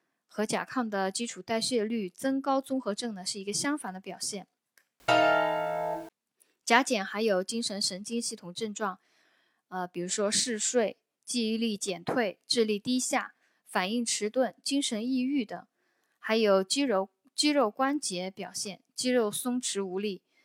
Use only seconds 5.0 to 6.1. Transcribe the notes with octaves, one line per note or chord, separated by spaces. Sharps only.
E3 D#4 A4 F5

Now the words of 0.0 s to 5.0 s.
和甲亢的基础代谢率增高综合症呢是一个相反的表现。